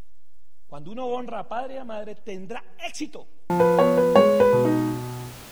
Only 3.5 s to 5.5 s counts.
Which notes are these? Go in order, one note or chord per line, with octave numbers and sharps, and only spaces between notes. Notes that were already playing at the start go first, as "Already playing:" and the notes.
Already playing: F3
B4
B3 C#5
B4
G#3 C#5
B4
B2
D#4